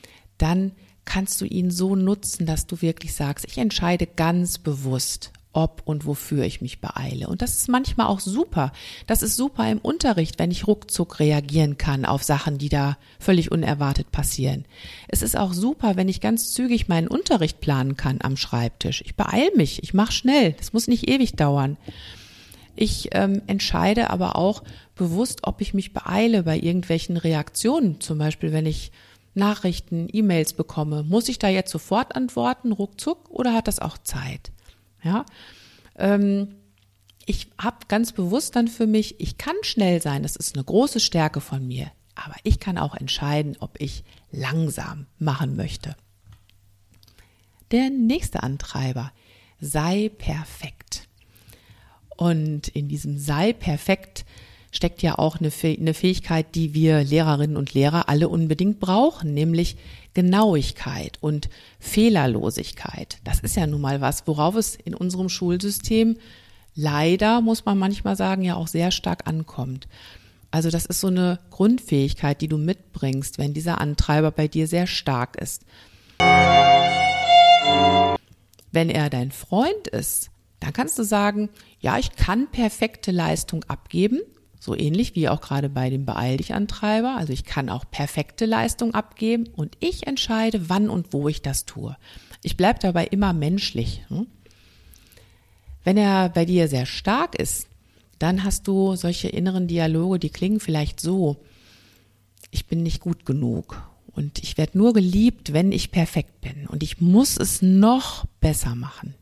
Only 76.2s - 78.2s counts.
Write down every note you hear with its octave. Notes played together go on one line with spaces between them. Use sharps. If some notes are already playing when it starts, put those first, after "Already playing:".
Already playing: F2 C#3 F3 F#5
F5
F#5
F5
F#2 D3 G3 F5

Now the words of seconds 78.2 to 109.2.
Wenn er dein Freund ist, dann kannst du sagen, ja, ich kann perfekte Leistung abgeben, so ähnlich wie auch gerade bei dem Beeil dich Antreiber. Also ich kann auch perfekte Leistung abgeben und ich entscheide, wann und wo ich das tue. Ich bleibe dabei immer menschlich. Hm? Wenn er bei dir sehr stark ist, dann hast du solche inneren Dialoge, die klingen vielleicht so, ich bin nicht gut genug und ich werde nur geliebt, wenn ich perfekt bin und ich muss es noch besser machen.